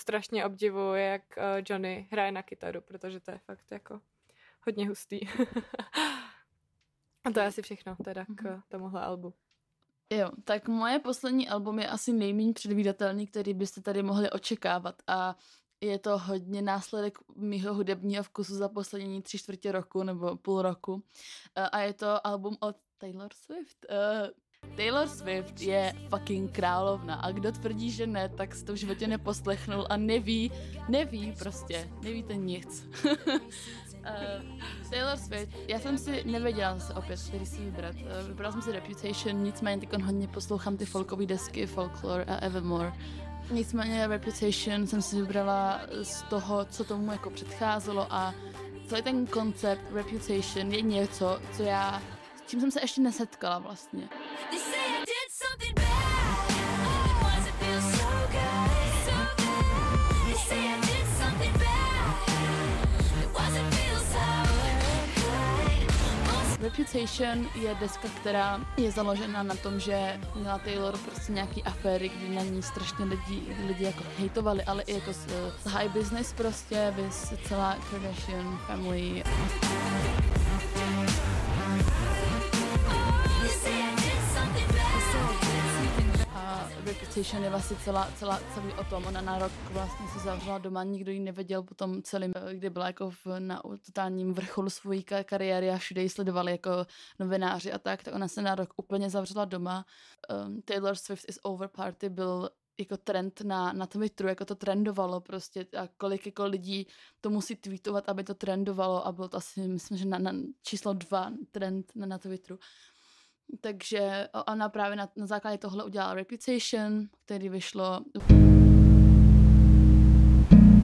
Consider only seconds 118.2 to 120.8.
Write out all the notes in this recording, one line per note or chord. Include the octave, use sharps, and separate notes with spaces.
B1 G#2 D#3
A#1 F3 G#3 A#3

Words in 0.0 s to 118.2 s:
strašně obdivuji, jak uh, Johnny hraje na kytaru, protože to je fakt jako hodně hustý. A to je asi všechno teda k uh, tomuhle albu. Jo, tak moje poslední album je asi nejméně předvídatelný, který byste tady mohli očekávat a je to hodně následek mýho hudebního vkusu za poslední tři čtvrtě roku nebo půl roku Eh, a je to album od Taylor Swift. Uh, Taylor Swift je fucking královna a kdo tvrdí, že ne, tak si to v životě neposlechnul a neví, neví prostě, nevíte nic. Uh, Taylor Swift, já jsem si nevěděla zase opět, který si vybrat. Uh, vybrala jsem si Reputation, nicméně teď hodně poslouchám ty folkové desky, Folklore a Evermore. Nicméně Reputation jsem si vybrala z toho, co tomu jako předcházelo a celý ten koncept Reputation je něco, co já, s čím jsem se ještě nesetkala vlastně. They say I did Reputation je deska, která je založena na tom, že měla Taylor prostě nějaký aféry, kdy na ní strašně lidi, lidi jako hejtovali, ale i jako z, z high business prostě, vys celá Kardashian family. A Reputation je vlastně celá, celá, celý o tom. Ona na rok vlastně se zavřela doma, nikdo ji nevěděl potom celým, kdy byla jako v, na totálním vrcholu svojí ka- kariéry a všude ji sledovali jako novináři a tak, tak ona se na rok úplně zavřela doma. Um, Taylor Swift is over party byl jako trend na, na Twitteru, jako to trendovalo prostě a kolik jako lidí to musí tweetovat, aby to trendovalo a bylo to asi, myslím, že na, na číslo dva trend na, na Twitteru. Takže ona právě na, na základě tohle udělala Reputation, který vyšlo v